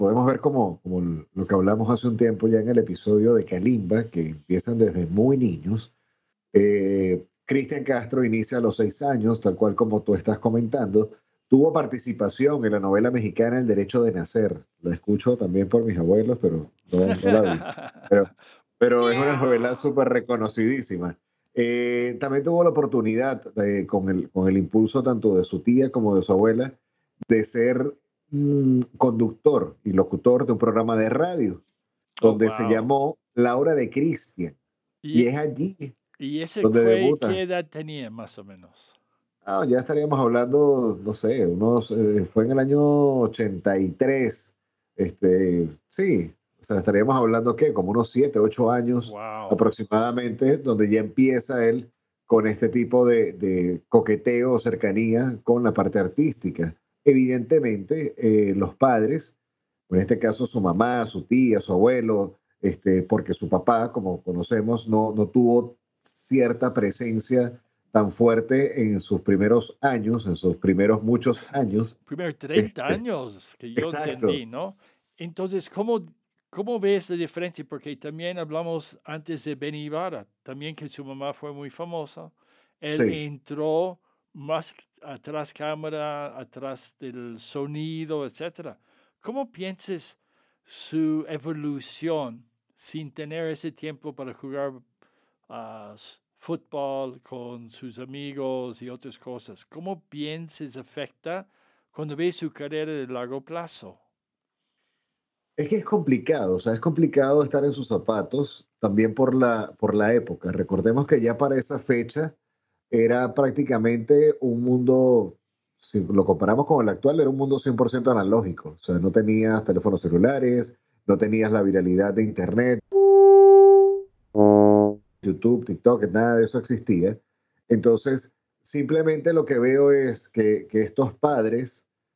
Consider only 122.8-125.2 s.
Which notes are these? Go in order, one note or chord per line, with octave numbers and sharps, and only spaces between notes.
G4
G#2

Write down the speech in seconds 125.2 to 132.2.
YouTube, TikTok, nada de eso existía. Entonces, simplemente lo que veo es que, estos padres